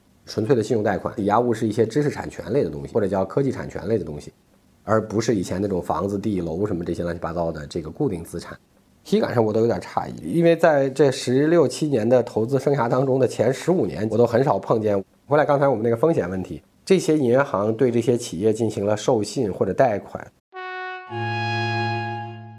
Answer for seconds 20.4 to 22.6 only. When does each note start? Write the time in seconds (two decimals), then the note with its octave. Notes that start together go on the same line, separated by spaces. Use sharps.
20.55 F#4
21.10 A2 F4 G#5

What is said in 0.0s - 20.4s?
纯粹的信用贷款，抵押物是一些知识产权类的东西，或者叫科技产权类的东西，而不是以前那种房子、地、楼什么这些乱七八糟的这个固定资产。体感上我都有点诧异，因为在这十六七年的投资生涯当中的前十五年，我都很少碰见。回来刚才我们那个风险问题。这些银行对这些企业进行了授信或者贷款，